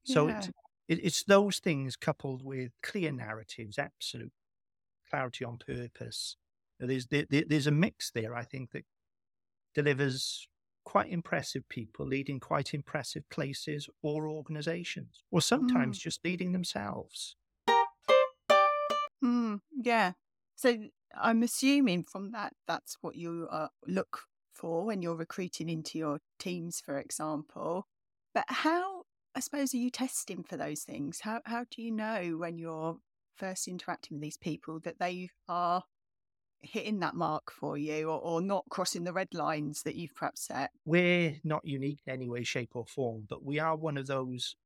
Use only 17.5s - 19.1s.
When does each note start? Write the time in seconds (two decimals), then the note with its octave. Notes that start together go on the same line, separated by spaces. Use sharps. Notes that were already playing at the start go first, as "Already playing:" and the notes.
17.68 G4 A#4 A#5
18.08 C5 D5 C6
18.50 G4 D5 D6
18.90 D5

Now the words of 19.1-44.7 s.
Mm, yeah. So I'm assuming from that, that's what you uh, look for when you're recruiting into your teams, for example. But how, I suppose, are you testing for those things? How, how do you know when you're first interacting with these people that they are hitting that mark for you or, or not crossing the red lines that you've perhaps set? We're not unique in any way, shape, or form, but we are one of those